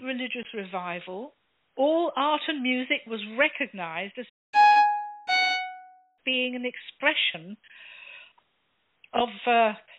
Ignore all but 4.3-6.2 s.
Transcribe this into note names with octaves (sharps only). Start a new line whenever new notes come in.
G#5
F#5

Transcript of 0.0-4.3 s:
religious revival. All art and music was recognized as